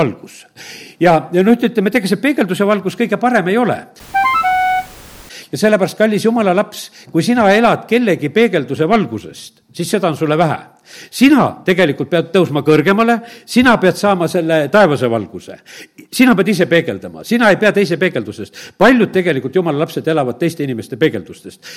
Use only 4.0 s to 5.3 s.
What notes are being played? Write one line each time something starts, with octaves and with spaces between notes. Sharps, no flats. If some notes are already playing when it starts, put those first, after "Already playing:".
G5
C6
E6
F#5